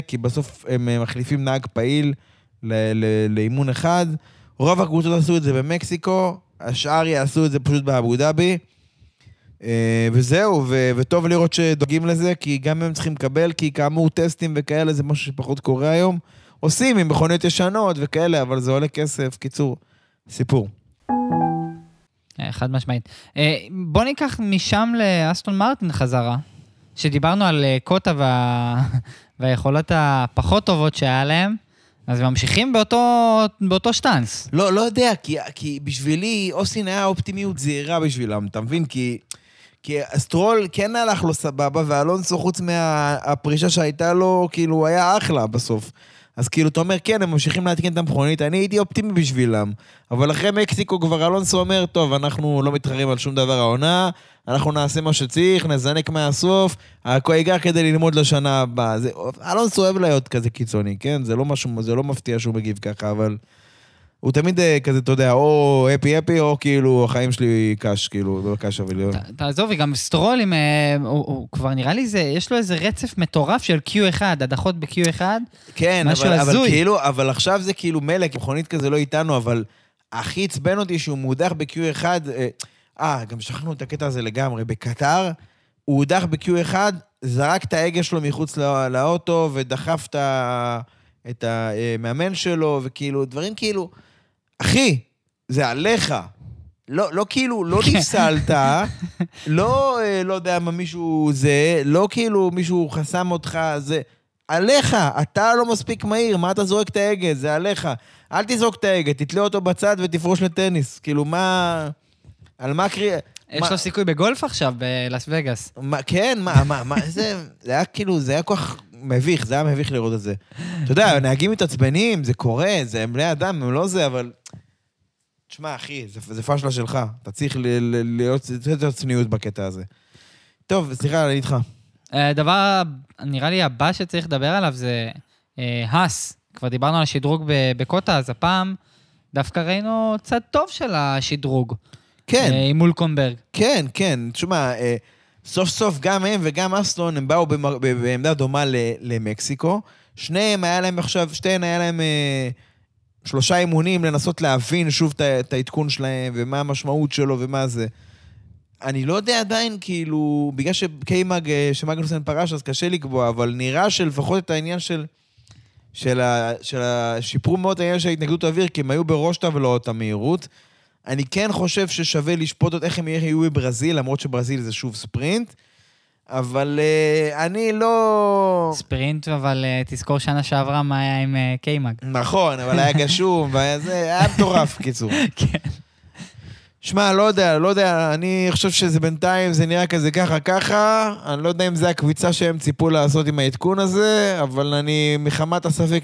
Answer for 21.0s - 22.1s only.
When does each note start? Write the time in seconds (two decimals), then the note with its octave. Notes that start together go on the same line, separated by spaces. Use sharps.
21.09 B3 G#5
21.30 E3 G#5
21.41 G5